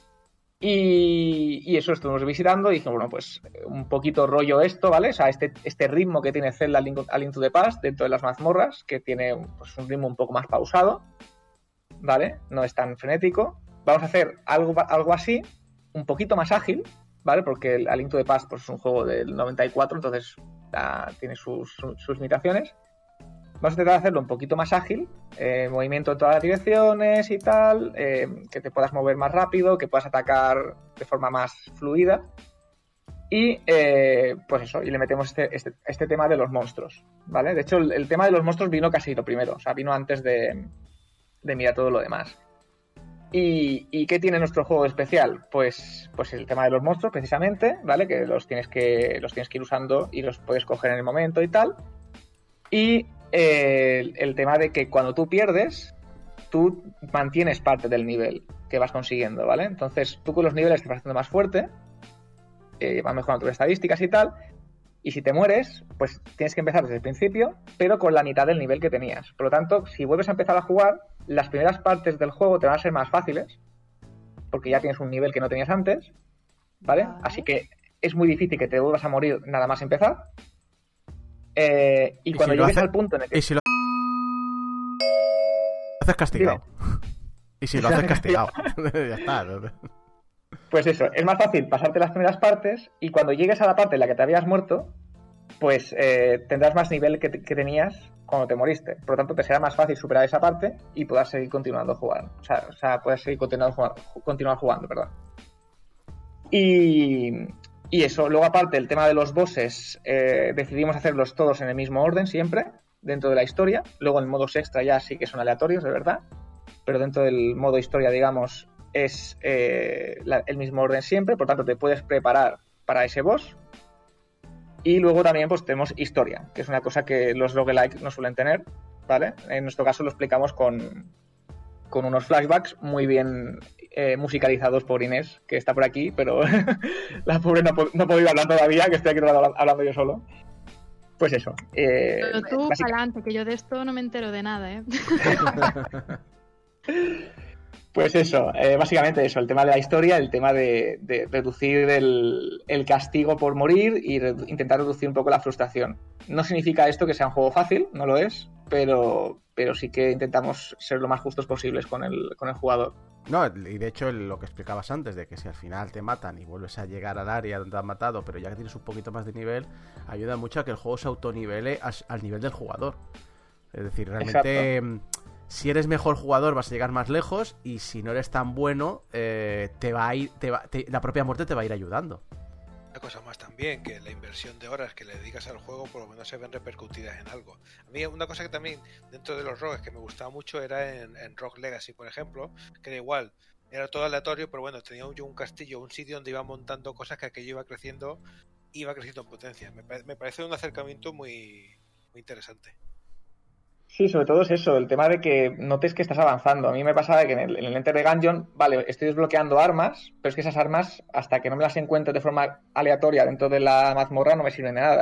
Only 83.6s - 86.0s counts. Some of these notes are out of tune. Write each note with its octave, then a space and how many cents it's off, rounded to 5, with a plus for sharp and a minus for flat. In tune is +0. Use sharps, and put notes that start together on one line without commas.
B3 +0 D#6 +0
C#5 -20 E5 -35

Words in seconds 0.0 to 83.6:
Y, y eso estuvimos revisitando y dijimos, bueno, pues un poquito rollo esto, ¿vale? O sea, este, este ritmo que tiene Zelda Link, Link to the Past dentro de las mazmorras, que tiene pues, un ritmo un poco más pausado, ¿vale? No es tan frenético. Vamos a hacer algo, algo así, un poquito más ágil, Porque el A Link to the Past pues, es un juego del 94, entonces ah, tiene sus, sus- limitaciones. Vamos a intentar hacerlo un poquito más ágil, eh, movimiento en todas las direcciones y tal, eh, que te puedas mover más rápido, que puedas atacar de forma más fluida. Y eh, pues eso, y le metemos este, este, este tema de los monstruos, ¿vale? De hecho, el, tema de los monstruos vino casi lo primero, o sea, vino antes de mirar todo lo demás. ¿Y, qué tiene nuestro juego especial? Pues, pues el tema de los monstruos, precisamente, ¿vale? Que los tienes que, los tienes que ir usando y los puedes coger en el momento y tal. Y eh, el, el tema de que cuando tú pierdes, tú mantienes parte del nivel que vas consiguiendo, ¿vale? Entonces tú con los niveles te vas haciendo más fuerte, eh, vas mejorando tus estadísticas y tal. Y si te mueres, pues tienes que empezar desde el principio, pero con la mitad del nivel que tenías. Por lo tanto, si vuelves a empezar a jugar, las primeras partes del juego te van a ser más fáciles, porque ya tienes un nivel que no tenías antes, ¿vale? Vale. Así que es muy difícil que te vuelvas a morir nada más empezar. Eh, y, Y cuando si llegues hace- al punto en el que Y si lo